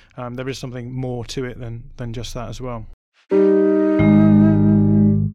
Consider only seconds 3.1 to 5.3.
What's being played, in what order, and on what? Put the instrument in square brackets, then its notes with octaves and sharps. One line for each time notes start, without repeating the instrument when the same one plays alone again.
[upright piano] G3 [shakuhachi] D#4
[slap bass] G#1 [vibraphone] G#3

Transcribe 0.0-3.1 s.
Um, there is something more to it than than just that as well.